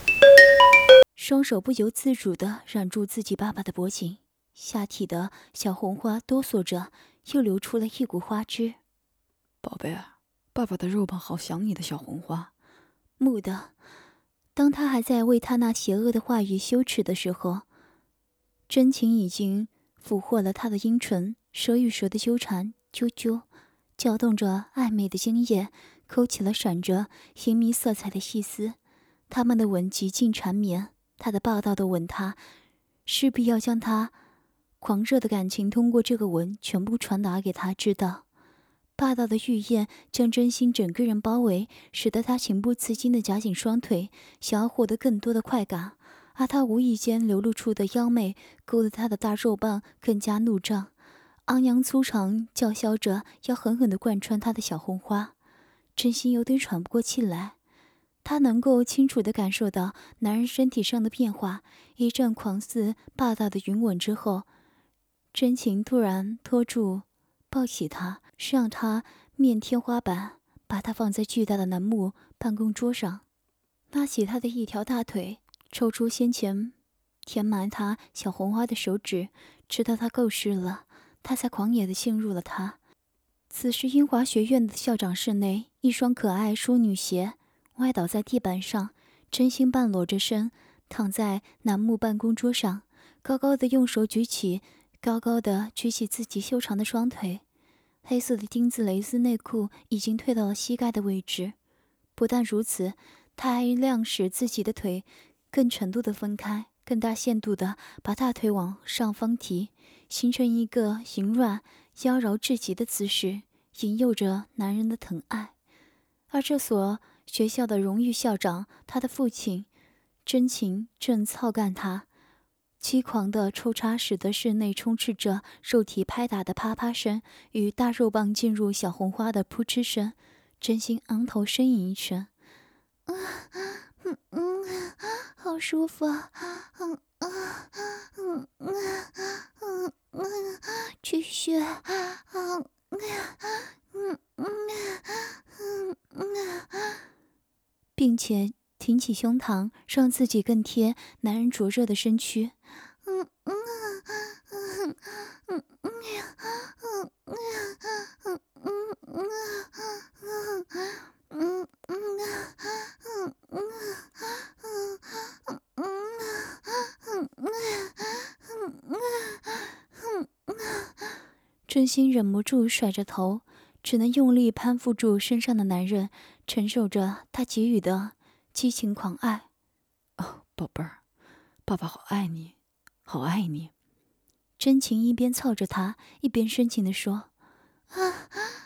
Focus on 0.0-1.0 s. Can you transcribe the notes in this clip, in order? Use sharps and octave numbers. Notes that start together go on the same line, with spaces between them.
E7
C#5
A#6
B5
D7
C5